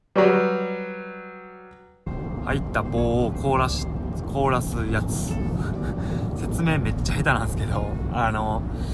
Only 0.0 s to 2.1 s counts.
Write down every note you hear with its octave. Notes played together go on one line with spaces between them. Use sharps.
F#3 G3 B4 D5 C#6